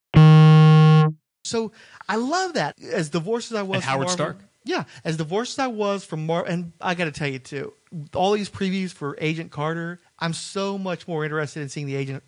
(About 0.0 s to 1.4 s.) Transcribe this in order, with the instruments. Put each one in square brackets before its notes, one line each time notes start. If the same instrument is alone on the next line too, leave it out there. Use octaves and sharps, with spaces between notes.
[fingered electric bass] D#3